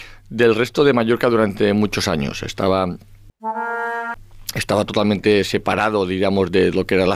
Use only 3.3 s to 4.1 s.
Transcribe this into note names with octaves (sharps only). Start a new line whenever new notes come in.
A3
A#3